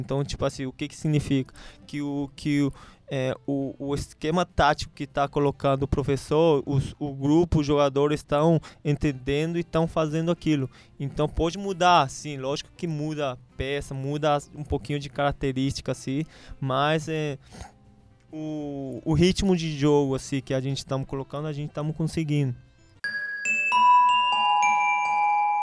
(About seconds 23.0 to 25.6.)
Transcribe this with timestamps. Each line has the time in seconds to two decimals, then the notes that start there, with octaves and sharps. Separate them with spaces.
23.04 G#6
23.45 E7
23.72 B5
24.09 F7
24.32 G#5
24.63 D7
25.05 G#5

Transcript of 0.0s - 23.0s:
Então, tipo assim, o que que significa? Que o que o, é, o, o esquema tático que está colocando o professor, os, o grupo, os jogadores estão entendendo e estão fazendo aquilo. Então pode mudar, sim, lógico que muda a peça, muda um pouquinho de característica, assim, mas é, o, o ritmo de jogo assim que a gente estamos colocando, a gente estamos conseguindo